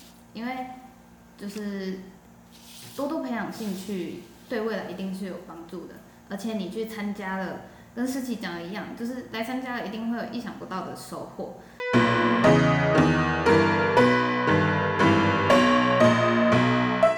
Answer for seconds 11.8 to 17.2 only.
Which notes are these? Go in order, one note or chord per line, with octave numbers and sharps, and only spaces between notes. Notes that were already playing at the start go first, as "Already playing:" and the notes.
Already playing: B4
B1 A#2
E2 C#3 E3 D#5
E2 D#3
G1 G2 E3 A#4
B1 B2 B4
G1 G2 D#3
G#1 G2 E3
B1 B2 C#5
A#1 A#2 D#5
B1 B2
E5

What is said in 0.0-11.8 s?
因为就是多多培养兴趣，对未来一定是有帮助的。而且你去参加了，跟思琪讲的一样，就是来参加了一定会有意想不到的收获。